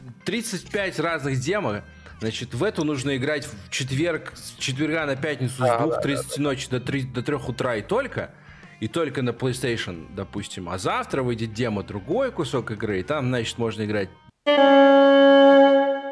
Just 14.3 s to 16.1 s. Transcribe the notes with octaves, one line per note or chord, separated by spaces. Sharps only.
D4
C#4